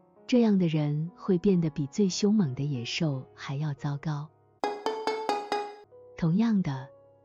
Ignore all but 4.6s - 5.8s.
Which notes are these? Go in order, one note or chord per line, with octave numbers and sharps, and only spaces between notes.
G#4
A4
A4
G#4
G#4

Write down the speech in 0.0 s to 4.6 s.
这样的人会变得比最凶猛的野兽还要糟糕。